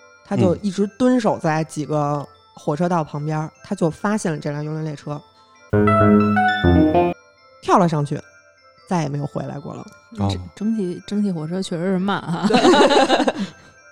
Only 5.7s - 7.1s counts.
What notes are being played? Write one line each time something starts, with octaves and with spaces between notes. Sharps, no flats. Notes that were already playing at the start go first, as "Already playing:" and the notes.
G#2
E5
G#2
E6
F#5
A6
F2
D#3
F3